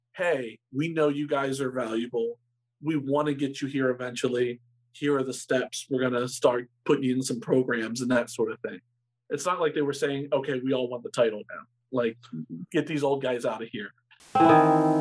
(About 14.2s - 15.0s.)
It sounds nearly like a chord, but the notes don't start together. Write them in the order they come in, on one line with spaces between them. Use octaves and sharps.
C4 E3 E4 D#3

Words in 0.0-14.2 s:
hey we know you guys are valuable we want to get you here eventually. Here are the steps. We're going to start putting you in some programs and that sort of thing. It's not like they were saying okay we all want the title now. Like get these old guys out of here.